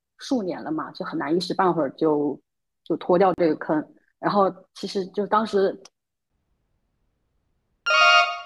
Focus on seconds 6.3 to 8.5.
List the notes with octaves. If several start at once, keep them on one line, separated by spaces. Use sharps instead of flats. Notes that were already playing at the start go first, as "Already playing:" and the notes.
D#5 F5 C#6 D#6 F6